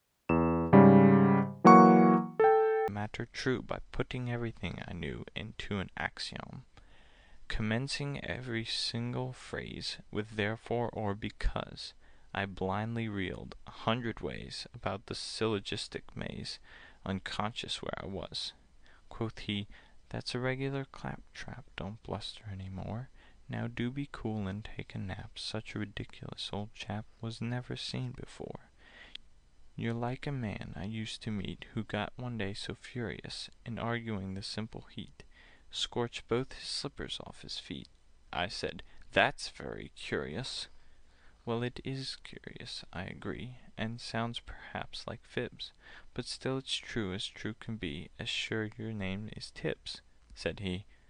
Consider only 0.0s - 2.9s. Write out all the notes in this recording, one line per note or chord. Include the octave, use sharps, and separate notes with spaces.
E2 E7
G#2 C#3 G3
E3 F#3 A#3 F#5 C#6
A4 G5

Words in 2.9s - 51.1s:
matter true By putting everything I knew Into an axiom, Commencing every single phrase With therefore or because. I blindly reeled a hundred ways About the syllogistic maze, Unconscious where I was. Quoth he, "That's a regular claptrap, Don't bluster any more. Now do be cool and take a nap, Such a ridiculous old chap Was never seen before. You're like a man I used to meet, Who got one day so furious In arguing the simple heat, Scorched both his slippers off his feet. I said, "That's very curious." Well, it is curious, I agree, And sounds perhaps like fibs, But still it's true as true can be, As sure your name is Tibbs, said he.